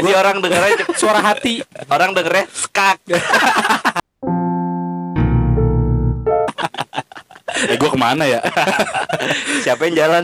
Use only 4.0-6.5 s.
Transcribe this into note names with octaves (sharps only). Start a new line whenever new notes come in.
F3 C4
B1 A#2 D#3
A4
A4 D#5 F5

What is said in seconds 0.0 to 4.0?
jadi orang dengernya Suara hati. orang dengernya skak.